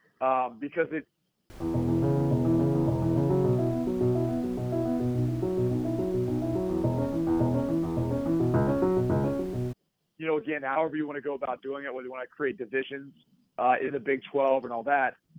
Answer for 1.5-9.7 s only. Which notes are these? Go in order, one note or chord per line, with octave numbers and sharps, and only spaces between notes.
E2
E1
E3
C#3
E2
E1
E3
C#3
E2
E1
E3
C#3
F#3
B2
E4
B3
F#3
B2
E4
B3
F#3
B2
E4
B3
B2
B1
E4
F#3
B2
B1
E4
F#3
B2
B1
E4
F#3
E2
E1
C#4
E3
E2
E1
C#4
E3
E2
E1
C#4
E3
B2
C#2
C#4
F#3
B2
C#2
C#4
F#3
B2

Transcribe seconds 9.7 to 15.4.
you know again however you want to go about doing it whether you want to create divisions uh, in the Big 12 and all that.